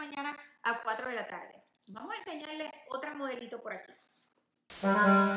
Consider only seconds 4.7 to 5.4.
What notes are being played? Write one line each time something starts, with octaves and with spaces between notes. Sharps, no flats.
G3
G#3
G3